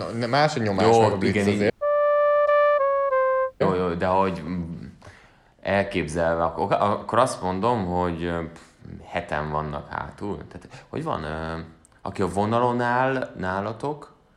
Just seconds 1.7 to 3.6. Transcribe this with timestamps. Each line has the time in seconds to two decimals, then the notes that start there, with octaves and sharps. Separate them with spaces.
1.83 D5
2.47 D5
2.79 C#5
3.11 C5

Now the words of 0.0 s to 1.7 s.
na, más a nyomás meg a jó, blitz igen, azért.